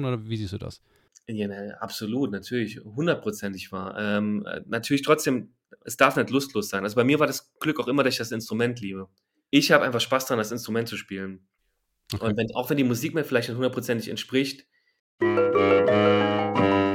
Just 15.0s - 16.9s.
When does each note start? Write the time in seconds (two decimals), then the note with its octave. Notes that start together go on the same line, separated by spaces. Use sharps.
15.21 G#2 F4
15.37 B4
15.54 G2 G#4
15.71 B4
15.88 G#2 D#5
16.05 B4
16.21 D4
16.39 G5
16.55 G2 B5
16.72 B5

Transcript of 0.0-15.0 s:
oder wie siehst du das? Ja, absolut, natürlich, hundertprozentig wahr. Ähm, natürlich trotzdem, es darf nicht lustlos sein. Also bei mir war das Glück auch immer, dass ich das Instrument liebe. Ich habe einfach Spaß daran, das Instrument zu spielen. Okay. Und wenn, auch wenn die Musik mir vielleicht nicht hundertprozentig entspricht,